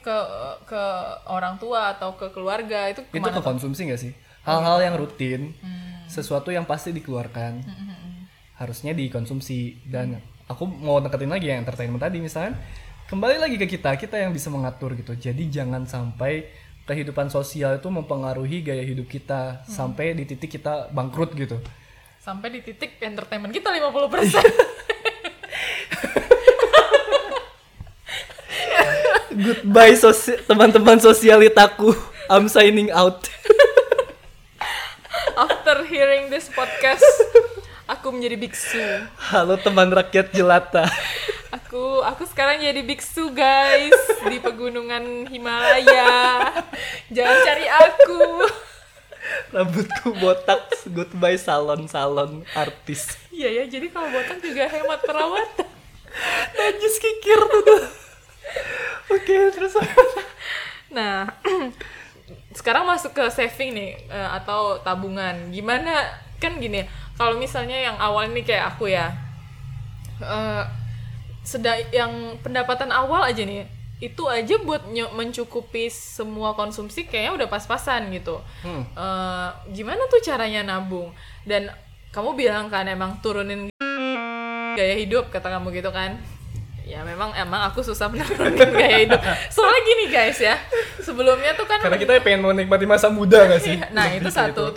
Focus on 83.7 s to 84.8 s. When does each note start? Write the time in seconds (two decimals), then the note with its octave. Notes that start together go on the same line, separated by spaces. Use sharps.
83.81 C#4
83.98 C4
84.15 A#3